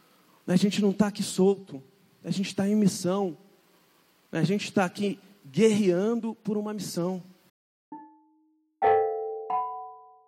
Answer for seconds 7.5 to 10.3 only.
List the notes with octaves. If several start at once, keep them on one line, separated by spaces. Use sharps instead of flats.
D#4
A4 A#4 C5 D#5 F5 G5
F#5 B5